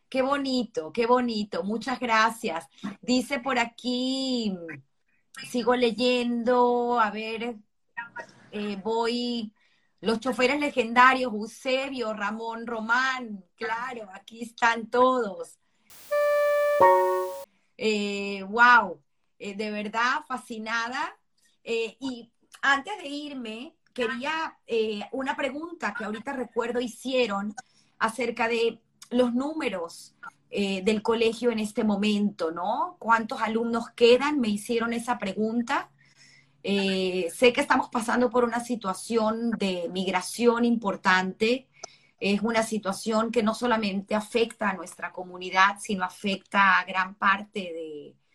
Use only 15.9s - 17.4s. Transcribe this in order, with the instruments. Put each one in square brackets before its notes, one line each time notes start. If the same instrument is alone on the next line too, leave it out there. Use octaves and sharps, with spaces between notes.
[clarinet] D5
[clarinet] F#4 [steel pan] C#5 A#5 C#6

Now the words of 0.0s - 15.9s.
Qué bonito, qué bonito. Muchas gracias. Dice por aquí, sigo leyendo, a ver, eh, voy, los choferes legendarios, Eusebio, Ramón Román, claro, aquí están todos.